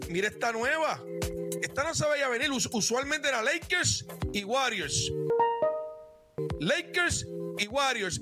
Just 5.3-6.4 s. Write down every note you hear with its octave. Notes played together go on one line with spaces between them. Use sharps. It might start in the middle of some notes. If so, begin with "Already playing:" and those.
Already playing: A#4
A#5
D#5